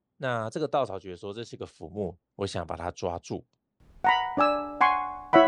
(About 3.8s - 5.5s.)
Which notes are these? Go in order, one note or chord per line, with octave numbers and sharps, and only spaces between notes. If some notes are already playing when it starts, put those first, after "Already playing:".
F#5 A#5 B5
D4 D5 G#5 E6
F#5 G#5 C6 C#6
E4 C#5 E5 F#5 B5